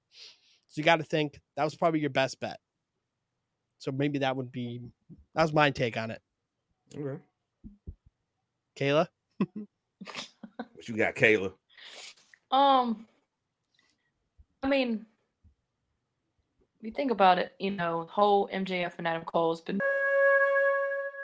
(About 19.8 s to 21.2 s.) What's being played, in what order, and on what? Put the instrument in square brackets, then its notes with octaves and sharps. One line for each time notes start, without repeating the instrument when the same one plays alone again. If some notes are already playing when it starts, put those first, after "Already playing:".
Already playing: [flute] C#5